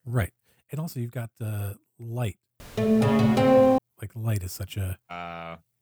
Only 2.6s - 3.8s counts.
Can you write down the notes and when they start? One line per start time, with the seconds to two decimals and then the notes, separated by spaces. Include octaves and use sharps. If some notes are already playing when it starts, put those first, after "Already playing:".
2.77 A3
3.02 C#3
3.19 F#4
3.37 C4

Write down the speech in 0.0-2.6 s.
right and also you've got the light.